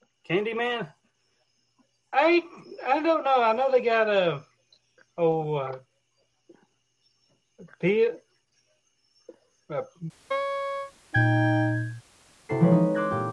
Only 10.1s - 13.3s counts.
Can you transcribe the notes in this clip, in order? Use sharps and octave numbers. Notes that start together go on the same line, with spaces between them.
C#5
A#2 D#4 G5 G6 G#6
C3 E4 F#4 A4 C7
E3 F3 G#3 C4 B4 C#5
D#4
C6 D6 E6 F#6 G#6 A#6
A#2 G4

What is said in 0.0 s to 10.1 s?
Candyman, I I don't know. I know they got a oh uh, Peele. Uh,